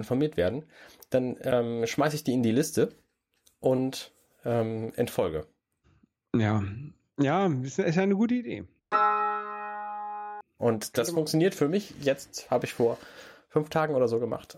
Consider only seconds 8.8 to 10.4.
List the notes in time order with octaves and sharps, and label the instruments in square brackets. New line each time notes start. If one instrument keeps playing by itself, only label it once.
[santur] G#3 D#5 E6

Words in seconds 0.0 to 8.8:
informiert werden, dann ähm, schmeiß ich die in die Liste und ähm, entfolge. Ja. Ja, ist, ist eine gute Idee.